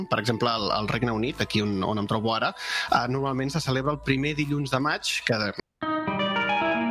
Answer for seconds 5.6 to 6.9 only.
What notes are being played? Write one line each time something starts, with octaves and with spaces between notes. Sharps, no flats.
D#4
G3
D5
A#4
G#5
E4
A#3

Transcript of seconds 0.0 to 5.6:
Per exemple, al, al Regne Unit, aquí on, on em trobo ara, uh, normalment se celebra el primer dilluns de maig, que